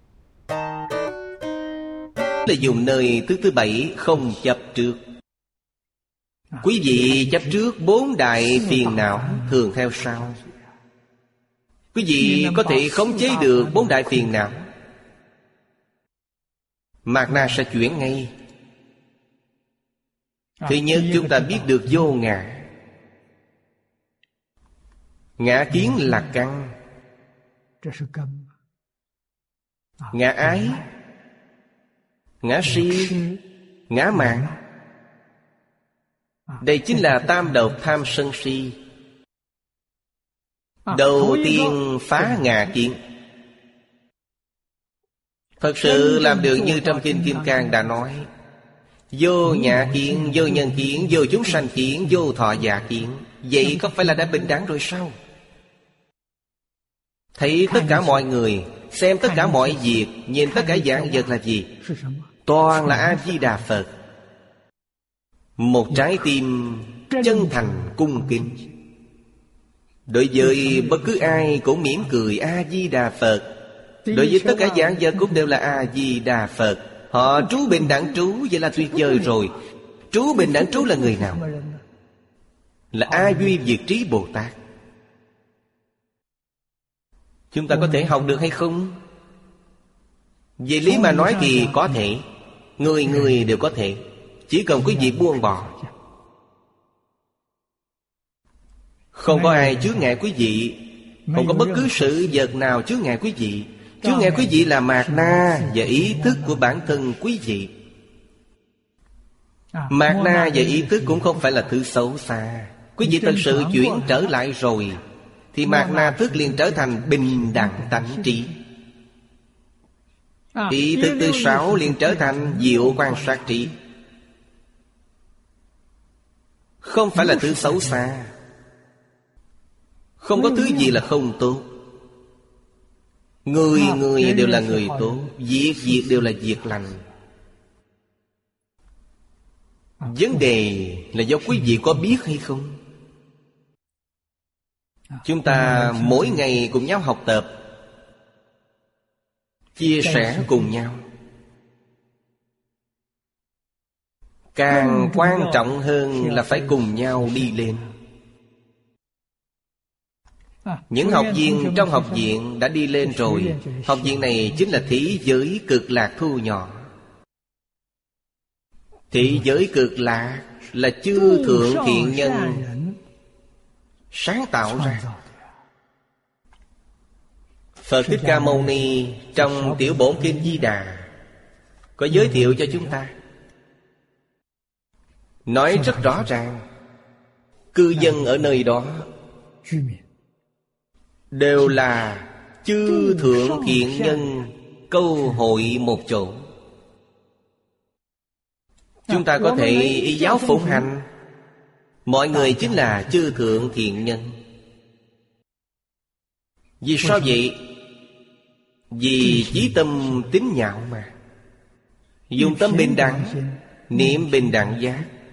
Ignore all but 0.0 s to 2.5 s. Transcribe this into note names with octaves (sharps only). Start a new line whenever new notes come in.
D#3 D#5 A5 A#5
E3 D4 D#4 A4
F#4
C4 D#4
A3 C#4 D4 G4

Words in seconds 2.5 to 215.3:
là dùng nơi thứ thứ bảy không chấp trước. Quý vị chấp trước bốn đại phiền não Thường theo sau Quý vị có thể khống chế được bốn đại phiền não Mạt na sẽ chuyển ngay. Thứ nhất chúng ta biết được vô ngã. Ngã kiến là căn Ngã ái. Ngã si. Ngã mạng. Đây chính là tam độc tham sân si Đầu tiên phá ngà kiến. Thật sự làm được như trong Kinh Kim Cang đã nói. Vô nhà kiến, vô nhân kiến, vô chúng sanh kiến, vô thọ giả kiến. Vậy có phải là đã bình đẳng rồi sao? Thấy tất cả mọi người Xem tất cả mọi việc Nhìn tất cả dạng vật là gì? Toàn là A-di-đà Phật. Một trái tim chân thành cung kính Đối với bất cứ ai cũng mỉm cười A-di-đà Phật. Đối với tất cả giảng vật cũng đều là A-di-đà Phật. Họ trú bình đẳng trú, Vậy là tuyệt vời rồi. Trú bình đẳng trú là người nào? Là A Duy Diệt Trí Bồ Tát? Chúng ta có thể học được hay không? Về lý mà nói thì có thể. Người người đều có thể. Chỉ cần quý vị buông bỏ. Không có ai chứa ngại quý vị. Không có bất cứ sự vật nào chứa ngại quý vị. Chứa ngại quý vị là mạt na Và ý thức của bản thân quý vị. Mạt na và ý thức cũng không phải là thứ xấu xa. Quý vị thật sự chuyển trở lại rồi Thì mạt na thức liền trở thành bình đẳng tánh trí. Ý thức thứ sáu liền trở thành diệu quan sát trí. Không phải là thứ xấu xa Không có thứ gì là không tốt. Người người đều là người tốt. Việc việc đều là việc lành. Vấn đề là do quý vị có biết hay không? Chúng ta mỗi ngày cùng nhau học tập Chia sẻ cùng nhau. Càng quan trọng hơn là phải cùng nhau đi lên Những học viên trong học viện đã đi lên rồi. Học viện này chính là thế giới cực lạc thu nhỏ. Thế giới cực lạc là chư thượng thiện nhân Sáng tạo ra. Phật Thích Ca Mâu Ni Trong tiểu bổn kinh Di Đà Có giới thiệu cho chúng ta. Nói rất rõ ràng Cư dân ở nơi đó Đều là chư thượng thiện nhân Câu hội một chỗ. Chúng ta có thể y giáo phụng hành. Mọi người chính là chư thượng thiện nhân. Vì sao vậy? Vì chí tâm tính nhạo mà. Dùng tâm bình đẳng Niệm bình đẳng giác.